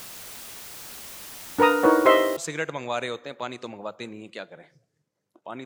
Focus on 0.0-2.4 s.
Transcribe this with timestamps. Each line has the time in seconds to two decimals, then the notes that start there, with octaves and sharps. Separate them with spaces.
1.59 D4 A#4 B4 A#5 D#6
1.83 D#4 E4 A#4 B4 C#5 F#5
2.05 G4 C5 D#5 E5 C6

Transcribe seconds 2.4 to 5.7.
سگریٹ منگوا رہے ہوتے ہیں، پانی تو منگواتے نہیں ہیں، کیا کریں؟ پانی